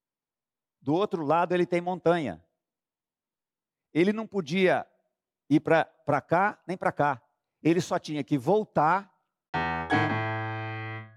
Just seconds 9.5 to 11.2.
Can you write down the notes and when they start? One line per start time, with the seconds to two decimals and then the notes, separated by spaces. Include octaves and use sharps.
9.54 E2
9.90 A2 D#3 F#5 G#6
10.09 A2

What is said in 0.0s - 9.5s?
Do outro lado, ele tem montanha. Ele não podia ir para cá nem para cá. Ele só tinha que voltar